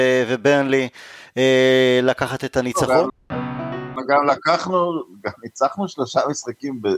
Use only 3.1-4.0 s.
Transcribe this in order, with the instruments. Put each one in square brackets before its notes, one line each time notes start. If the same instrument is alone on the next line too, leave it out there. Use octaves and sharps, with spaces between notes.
[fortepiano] C#2 B2 F#3 B3
E4
F#4